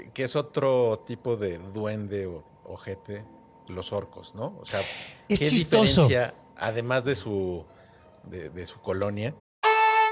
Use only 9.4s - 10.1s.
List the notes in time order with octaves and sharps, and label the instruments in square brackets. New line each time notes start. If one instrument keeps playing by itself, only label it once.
[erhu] A4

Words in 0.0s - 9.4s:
que es otro tipo de duende o ojete? Los orcos, ¿no? O sea, Es ¿qué chistoso. diferencia, además de su, de, de su colonia?